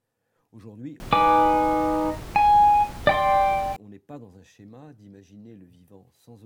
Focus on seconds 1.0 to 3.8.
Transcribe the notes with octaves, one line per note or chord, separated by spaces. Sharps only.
D#4 B4 G#5 D6
G#5
D5 G5 C6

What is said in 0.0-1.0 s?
Aujourd'hui,